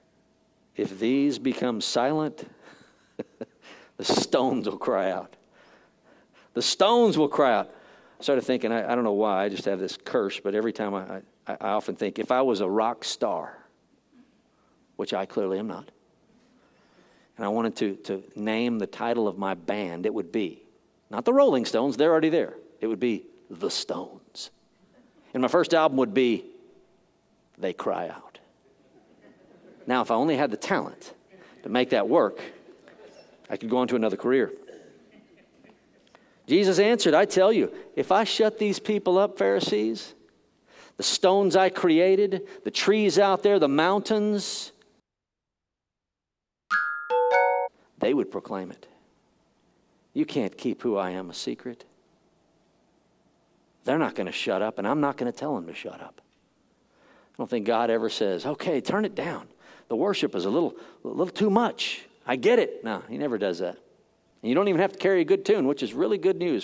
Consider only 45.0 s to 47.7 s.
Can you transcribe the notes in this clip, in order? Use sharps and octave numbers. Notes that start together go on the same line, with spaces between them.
D#6 F6 F#6 G#6
B4 A5
C#5 F#5 A#5 F#6 C#7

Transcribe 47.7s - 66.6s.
they would proclaim it. You can't keep who I am a secret. They're not going to shut up, and I'm not going to tell them to shut up. I don't think God ever says, okay, turn it down. The worship is a little, a little too much. I get it. No, He never does that. And you don't even have to carry a good tune, which is really good news